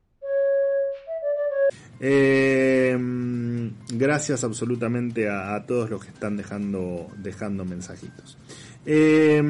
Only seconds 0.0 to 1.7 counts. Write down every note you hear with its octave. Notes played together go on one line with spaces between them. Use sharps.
C#5
E5
D5
D5
C#5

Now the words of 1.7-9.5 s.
Eh, gracias absolutamente a, todos los que están dejando, dejando mensajitos.